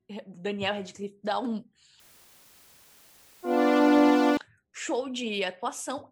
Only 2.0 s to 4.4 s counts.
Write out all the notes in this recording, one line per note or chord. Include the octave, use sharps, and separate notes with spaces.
B3 D4 F4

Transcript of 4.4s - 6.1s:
show de atuação.